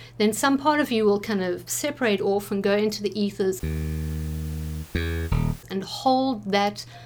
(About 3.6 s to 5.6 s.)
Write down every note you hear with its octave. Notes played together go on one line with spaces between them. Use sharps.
D#2
E2
D#1